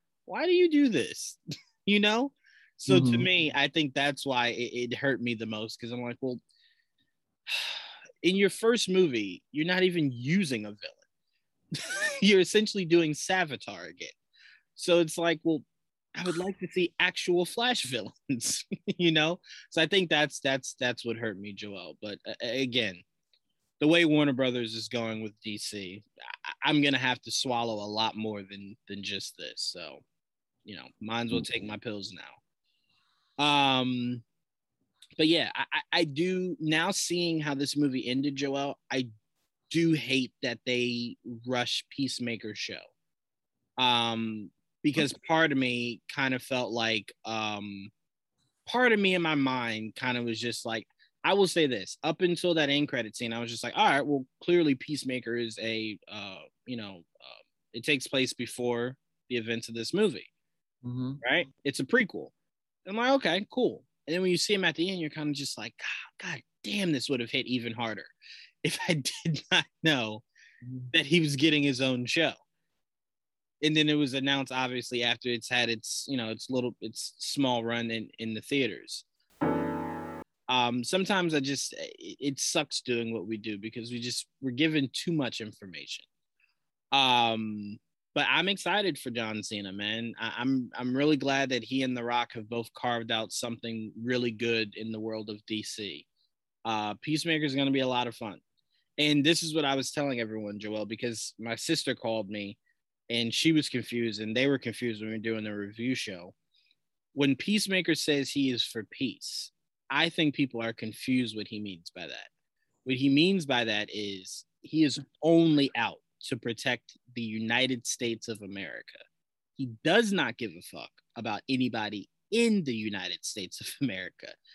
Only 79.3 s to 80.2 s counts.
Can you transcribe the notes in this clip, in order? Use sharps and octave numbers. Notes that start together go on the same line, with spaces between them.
F#2 E3 B3 D4 A4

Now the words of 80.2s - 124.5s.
Um sometimes I just it, it sucks doing what we do because we just we're given too much information. Um but I'm excited for John Cena, man. I, I'm I'm really glad that he and The Rock have both carved out something really good in the world of DC. Uh, Peacemaker is going to be a lot of fun, and this is what I was telling everyone, Joel, because my sister called me, and she was confused, and they were confused when we were doing the review show. When Peacemaker says he is for peace, I think people are confused what he means by that. What he means by that is he is only out to protect the United States of America. He does not give a fuck about anybody in the United States of America.